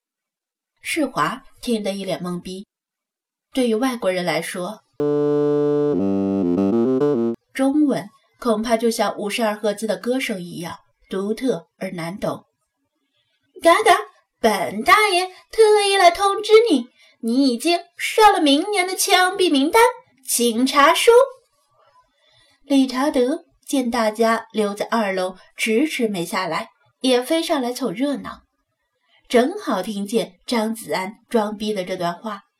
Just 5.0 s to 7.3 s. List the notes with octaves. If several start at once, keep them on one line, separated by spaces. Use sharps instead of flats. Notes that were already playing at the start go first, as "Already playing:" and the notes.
Already playing: D3
F2
G2
F2
G2
A#2
C3
D3
A#2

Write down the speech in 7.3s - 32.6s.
中文恐怕就像五十二赫兹的歌声一样独特而难懂。嘎嘎，本大爷特意来通知你，你已经上了明年的枪毙名单，请查收。理查德见大家留在二楼迟迟没下来，也飞上来凑热闹，正好听见张子安装逼的这段话，